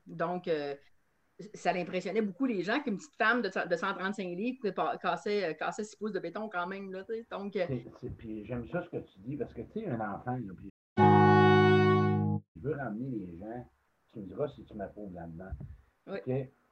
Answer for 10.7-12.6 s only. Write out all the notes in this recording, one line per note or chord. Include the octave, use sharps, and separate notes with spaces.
G#2 D#3 F#4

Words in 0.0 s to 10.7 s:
Donc, euh, ça impressionnait beaucoup les gens qu'une petite femme de, de 135 livres cassait, cassait 6 pouces de béton quand même, là. Donc... puis j'aime ça ce que tu dis, parce que, tu sais, un enfant, là, puis